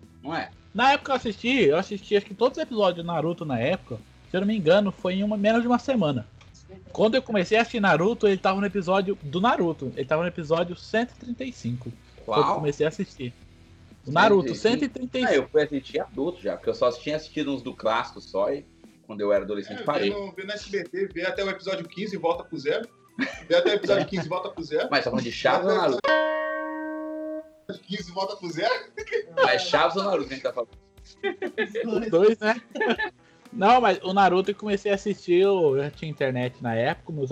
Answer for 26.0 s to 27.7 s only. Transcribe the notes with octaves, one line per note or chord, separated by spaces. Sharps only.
D#4 C#5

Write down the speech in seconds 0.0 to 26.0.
não é? Na época que eu assisti, eu assisti acho que todos os episódios de Naruto na época, se eu não me engano, foi em uma, menos de uma semana. Quando eu comecei a assistir Naruto, ele tava no episódio do Naruto. Ele tava no episódio 135. Quando eu comecei a assistir. O Naruto, 135. 135. Ah, eu fui assistir adulto já, porque eu só tinha assistido uns do clássico só e quando eu era adolescente É, parei. vê, no, vê no SBT, vê até o episódio 15 e volta pro zero. Vê até o episódio 15 e volta pro zero. Mas tá falando de Chaves ou Naruto?